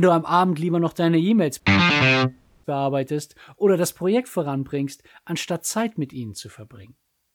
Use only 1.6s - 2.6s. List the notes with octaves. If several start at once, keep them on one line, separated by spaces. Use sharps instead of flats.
G2
F3
D3
C3